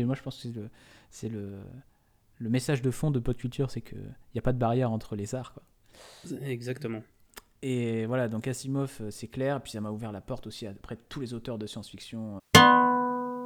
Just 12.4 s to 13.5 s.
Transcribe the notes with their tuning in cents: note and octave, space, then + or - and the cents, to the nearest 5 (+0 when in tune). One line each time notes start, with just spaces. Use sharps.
B3 +5 C6 +25